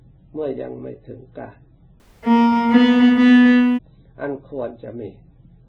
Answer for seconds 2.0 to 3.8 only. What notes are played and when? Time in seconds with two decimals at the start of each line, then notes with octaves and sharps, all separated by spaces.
2.25 A#3
2.71 B3
3.17 B3